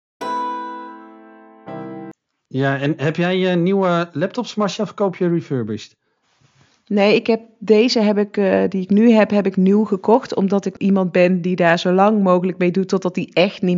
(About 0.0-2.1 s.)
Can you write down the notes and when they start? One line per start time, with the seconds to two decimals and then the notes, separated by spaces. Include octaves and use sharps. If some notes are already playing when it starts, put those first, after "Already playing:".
0.21 A3 C4 E4 B4
1.66 C3 D#3 G3 C4 E4